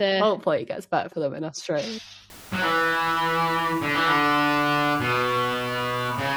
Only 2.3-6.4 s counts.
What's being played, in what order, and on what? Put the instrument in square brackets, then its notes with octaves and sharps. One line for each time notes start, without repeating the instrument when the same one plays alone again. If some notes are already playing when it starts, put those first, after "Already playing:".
[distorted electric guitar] F#3
E3
D3
E3
D3
B2
C#3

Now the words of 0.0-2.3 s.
to. Hopefully, it gets better for them in Australia.